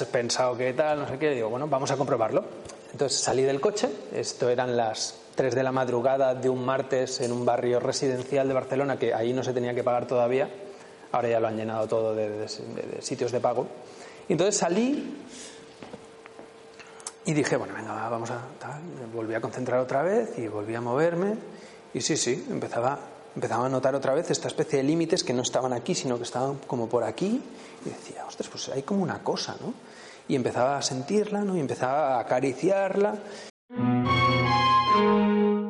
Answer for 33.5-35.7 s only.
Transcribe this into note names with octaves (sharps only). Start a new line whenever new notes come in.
B2 B3
F2 B2 C4 C#6
G#5 C6
G#3 A#4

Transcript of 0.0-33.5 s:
pensado que tal, no sé qué. Y digo, bueno, vamos a comprobarlo. Entonces salí del coche. Esto eran las 3 de la madrugada de un martes en un barrio residencial de Barcelona, que ahí no se tenía que pagar todavía. Ahora ya lo han llenado todo de, sitios de pago. Y entonces salí y dije, bueno, venga, vamos a tal. Volví a concentrar otra vez y volví a moverme. Y sí, sí, empezaba, empezaba a notar otra vez esta especie de límites que no estaban aquí, sino que estaban como por aquí. Y decía, ostras, pues hay como una cosa, ¿no? Y empezaba a sentirla, ¿no? Y empezaba a acariciarla.